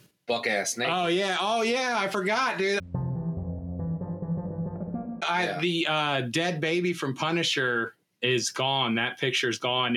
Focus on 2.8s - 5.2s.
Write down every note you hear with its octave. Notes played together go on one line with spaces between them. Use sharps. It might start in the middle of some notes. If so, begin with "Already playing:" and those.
Already playing: F2
C3 F3
C3 E3
F2
F2
G2 E3
G2 F3
G2 E3
F3
G2
E3
G2 F3
G3
G2
A#3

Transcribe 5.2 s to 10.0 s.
I Yeah. the uh, dead baby from Punisher is gone. That picture is gone.